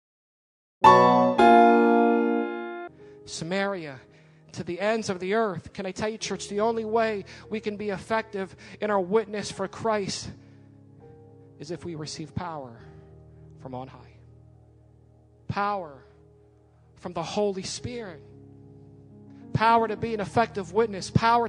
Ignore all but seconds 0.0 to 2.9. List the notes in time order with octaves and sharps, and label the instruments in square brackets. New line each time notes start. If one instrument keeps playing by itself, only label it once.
[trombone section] B2 F#3 [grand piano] A5 B5 C#6
[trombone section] A#3 D4 [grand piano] F4 G#5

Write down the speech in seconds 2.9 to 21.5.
Samaria, to the ends of the earth. Can I tell you, church, the only way we can be effective in our witness for Christ is if we receive power from on high. Power from the Holy Spirit. Power to be an effective witness. Power